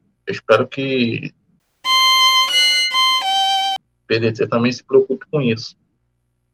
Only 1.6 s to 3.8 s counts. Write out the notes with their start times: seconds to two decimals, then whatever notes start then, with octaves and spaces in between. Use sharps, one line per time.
1.87 C6
2.50 F#6 C7
2.92 C6
3.24 G5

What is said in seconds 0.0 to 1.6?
Eu espero que